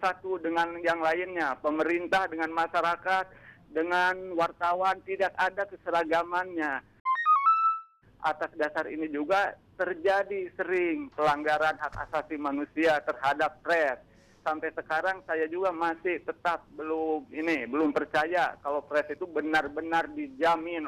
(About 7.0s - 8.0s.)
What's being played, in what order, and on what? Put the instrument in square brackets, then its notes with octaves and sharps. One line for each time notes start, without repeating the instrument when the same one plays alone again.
[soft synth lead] C6
A#6
D#6
C#6
E6